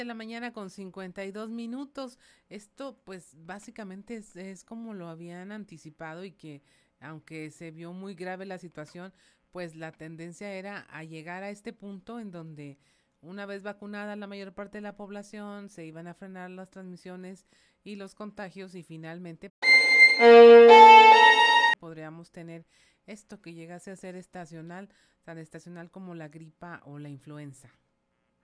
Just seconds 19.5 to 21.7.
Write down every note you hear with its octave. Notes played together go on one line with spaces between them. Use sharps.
C7
A#3
A4
A#5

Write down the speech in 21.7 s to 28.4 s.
podríamos tener esto que llegase a ser estacional, tan estacional como la gripa o la influenza.